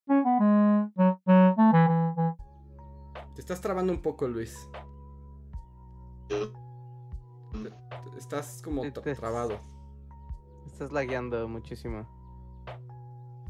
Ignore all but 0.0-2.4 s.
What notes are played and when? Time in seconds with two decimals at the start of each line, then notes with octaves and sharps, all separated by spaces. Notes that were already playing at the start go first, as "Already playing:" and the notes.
0.10 C#4
0.25 B3
0.40 G#3
0.98 F#3
1.28 F#3
1.58 A3
1.73 E3
1.88 E3
2.17 E3